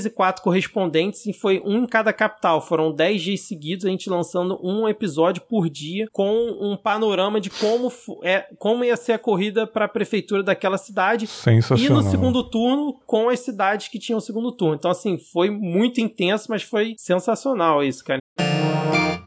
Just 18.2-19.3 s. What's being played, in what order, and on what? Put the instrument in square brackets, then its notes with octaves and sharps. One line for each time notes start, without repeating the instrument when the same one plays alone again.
[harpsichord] D3 F3 [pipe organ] D#3
[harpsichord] F2 F5 D6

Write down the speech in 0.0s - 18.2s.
e 4 correspondentes e foi um em cada capital. Foram 10 dias seguidos, a gente lançando um episódio por dia com um panorama de como, é, como ia ser a corrida para a prefeitura daquela cidade. E Sensacional. no segundo turno, com as cidades que tinham o segundo turno. Então, assim, foi muito intenso, mas foi sensacional isso, cara.